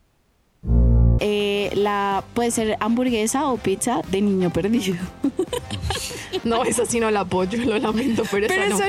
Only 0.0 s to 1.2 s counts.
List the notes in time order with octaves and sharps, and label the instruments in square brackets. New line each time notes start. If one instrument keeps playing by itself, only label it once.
[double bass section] A#1 A#2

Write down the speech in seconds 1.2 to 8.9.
eh, la puede ser hamburguesa o pizza de niño perdido. No, esa sí no la apoyo, lo lamento, pero, Pero esa no son